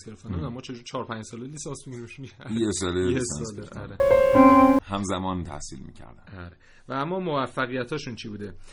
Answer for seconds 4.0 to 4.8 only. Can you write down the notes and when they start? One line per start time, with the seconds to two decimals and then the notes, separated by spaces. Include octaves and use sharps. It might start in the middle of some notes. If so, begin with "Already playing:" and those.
Already playing: C5 C#5
4.11 C5
4.34 C4 C#4